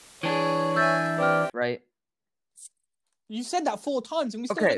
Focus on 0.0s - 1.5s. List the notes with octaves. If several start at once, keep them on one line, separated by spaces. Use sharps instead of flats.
E3 D4 G#4 C#5
E5 G#5 E6 G6 A6
C4 G4 B4 D5 F6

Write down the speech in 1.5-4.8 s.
Right. You said that four times, and we still Okay.